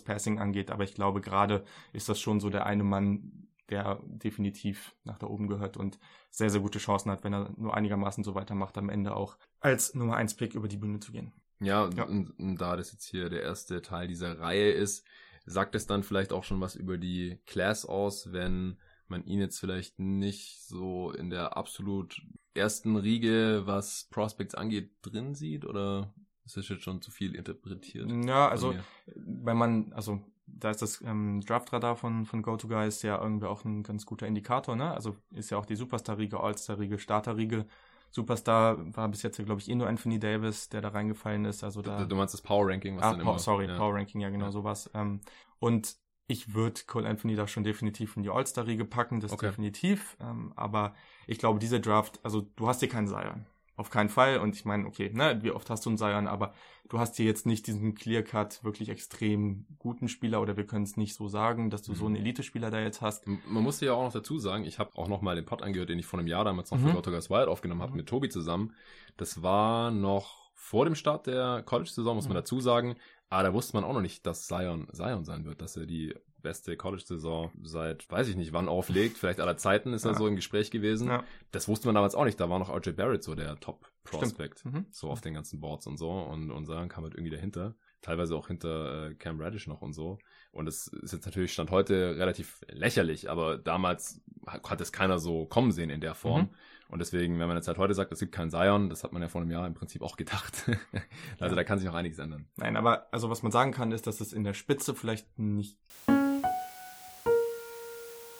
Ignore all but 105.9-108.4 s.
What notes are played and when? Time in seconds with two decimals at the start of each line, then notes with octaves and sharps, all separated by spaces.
106.08 C#4
106.44 F#5
107.26 A#4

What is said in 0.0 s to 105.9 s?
Passing angeht, aber ich glaube gerade ist das schon so der eine Mann, der definitiv nach da oben gehört und sehr, sehr gute Chancen hat, wenn er nur einigermaßen so weitermacht, am Ende auch als Nummer 1 Pick über die Bühne zu gehen. Ja, ja. Und, und, da das jetzt hier der erste Teil dieser Reihe ist, sagt es dann vielleicht auch schon was über die Class aus, wenn man ihn jetzt vielleicht nicht so in der absolut ersten Riege, was Prospects angeht, drin sieht oder ist das jetzt schon zu viel interpretiert? Ja, also wenn man, also da ist das ähm, Draftradar von, von GoToGuys ja irgendwie auch ein ganz guter Indikator, ne? Also ist ja auch die Superstar-Riege, All-Star-Riege, Starter-Riege Superstar war bis jetzt, glaube ich, eh nur Anthony Davis, der da reingefallen ist. Also da. Du, du meinst das Power Ranking, was ah, dann immer. Sorry, ja. Power Ranking, ja genau ja. sowas. Ähm, und ich würde Cole Anthony da schon definitiv in die All-Star-Riege packen, das okay. definitiv. Ähm, aber ich glaube, diese Draft, also du hast hier keinen Zion. Auf keinen Fall. Und ich meine, okay, ne, wie oft hast du einen Zion, aber du hast hier jetzt nicht diesen Clear-Cut wirklich extrem guten Spieler oder wir können es nicht so sagen, dass du mhm. so einen Elite-Spieler da jetzt hast. Man muss ja auch noch dazu sagen, ich habe auch noch mal den Pod angehört, den ich vor einem Jahr damals noch mhm. für Gottogers Wild aufgenommen habe, mhm. mit Tobi zusammen. Das war noch vor dem Start der College-Saison, muss man mhm. dazu sagen. Aber da wusste man auch noch nicht, dass Zion Zion sein wird, dass er die beste College-Saison seit, weiß ich nicht wann auflegt, vielleicht aller Zeiten ist er so im Gespräch gewesen. Ja. Das wusste man damals auch nicht, da war noch RJ Barrett so der Top-Prospect, mhm. so auf den ganzen Boards und so und, und Zion kam halt irgendwie dahinter. Teilweise auch hinter äh, Cam Radish noch und so. Und es ist jetzt natürlich Stand heute relativ lächerlich, aber damals hat es keiner so kommen sehen in der Form. Mhm. Und deswegen, wenn man jetzt halt heute sagt, es gibt keinen Zion, das hat man ja vor einem Jahr im Prinzip auch gedacht. also ja. da kann sich noch einiges ändern. Nein, aber also was man sagen kann, ist, dass es in der Spitze vielleicht nicht